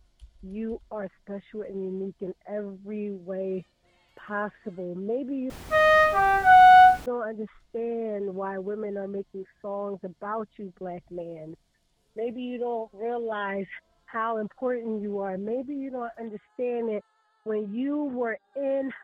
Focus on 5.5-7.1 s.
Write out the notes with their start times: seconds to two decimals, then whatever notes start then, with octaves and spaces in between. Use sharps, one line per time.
5.72 D#5
6.14 G4
6.43 F#5